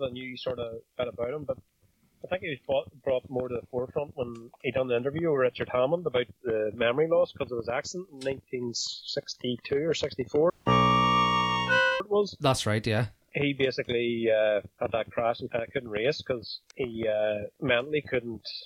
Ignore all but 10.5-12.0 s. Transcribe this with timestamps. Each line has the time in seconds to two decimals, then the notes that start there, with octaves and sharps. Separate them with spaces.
10.67 B1 A#5 C#6 D6
11.69 C5 B5 F#6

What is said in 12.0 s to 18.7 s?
it was. That's right, yeah. He basically uh, had that crash and kind of couldn't race because he uh, mentally couldn't